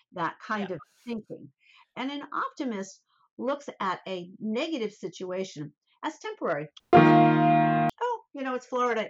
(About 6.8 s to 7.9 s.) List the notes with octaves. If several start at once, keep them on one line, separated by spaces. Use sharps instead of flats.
D#3 A#3 F4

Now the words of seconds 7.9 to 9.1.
Oh, you know, it's Florida.